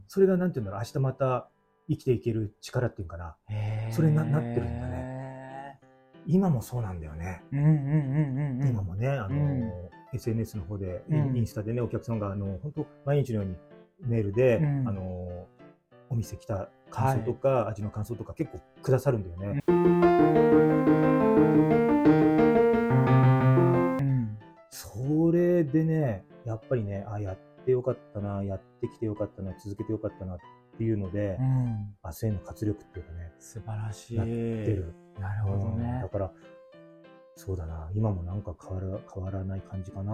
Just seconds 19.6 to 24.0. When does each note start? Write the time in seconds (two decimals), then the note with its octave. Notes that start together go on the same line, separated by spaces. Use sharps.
19.68 F3
19.85 F3
20.02 F4
20.19 D#3
20.35 A#3
20.52 D#3
20.70 C4
20.87 D#3
21.03 C4
21.20 A3
21.37 D#3
21.55 D#3
21.71 A#3
21.89 D4
22.05 D#3
22.22 D#3
22.38 A#3
22.55 A#3
22.73 A#3
22.90 C3
23.07 C3
23.23 C3
23.40 C3
23.57 F3
23.74 C4